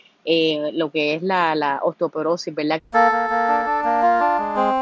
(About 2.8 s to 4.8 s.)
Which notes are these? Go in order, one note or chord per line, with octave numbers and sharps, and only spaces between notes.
A#3 A4
A#3
A#3
D4
D4
A#3
F4
D4
G#3
C4